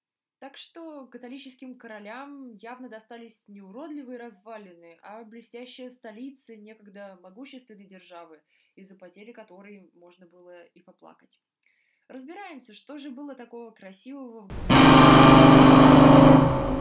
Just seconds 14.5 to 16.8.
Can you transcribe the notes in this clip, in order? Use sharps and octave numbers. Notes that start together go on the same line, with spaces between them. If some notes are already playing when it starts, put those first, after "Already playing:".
C3 D#3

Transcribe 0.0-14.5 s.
Так что католическим королям явно достались не уродливые развалины, а блестящая столица некогда могущественной державы, из-за потери которой можно было и поплакать. Разбираемся, что же было такого красивого в